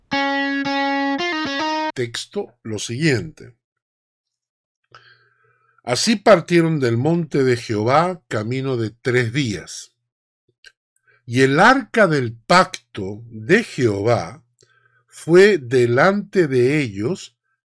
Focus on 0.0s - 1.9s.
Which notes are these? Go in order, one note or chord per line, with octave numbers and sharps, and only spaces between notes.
C#4
C#4
F4
D#4
C#4
D#4